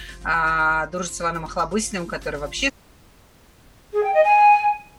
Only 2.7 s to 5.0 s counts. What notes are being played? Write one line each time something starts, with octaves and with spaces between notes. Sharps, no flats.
G#4
G5
D#5
G#5